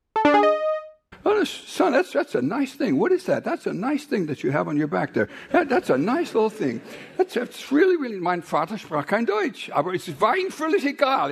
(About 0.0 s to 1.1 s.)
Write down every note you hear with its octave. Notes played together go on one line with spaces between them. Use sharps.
A4
D4
G#4
D#5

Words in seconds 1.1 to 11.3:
Oh, son, that's, that's a nice thing. What is that? That's a nice thing that you have on your back there. That's a nice little thing. That's, that's really, really, mein Vater sprach kein Deutsch, aber es war ihm völlig egal.